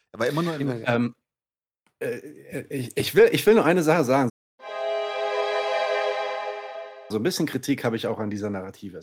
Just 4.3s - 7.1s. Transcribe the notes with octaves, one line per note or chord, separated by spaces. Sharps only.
G#4 C5 D#5 E5 G5